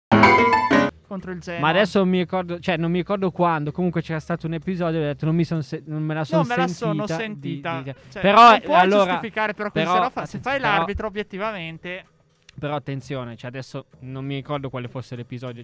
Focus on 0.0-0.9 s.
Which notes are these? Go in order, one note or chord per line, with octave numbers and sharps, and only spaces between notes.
E2 A2 G#3
B3 F4 G4 B5 C7 C#7
A#3
A5
C#3 G#3 D4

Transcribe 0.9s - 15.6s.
contro il Genoa? Ma adesso non mi ricordo, cioè non mi ricordo quando. Comunque c'era stato un episodio. Ho detto, non, mi son se- non me la sono non me la sentita. sono di- sentita. di- Cioè, Però, non puoi allora- giustificare però però- se fa- se fai però- l'arbitro obiettivamente Però attenzione, cioè adesso non mi ricordo quale fosse l'episodio.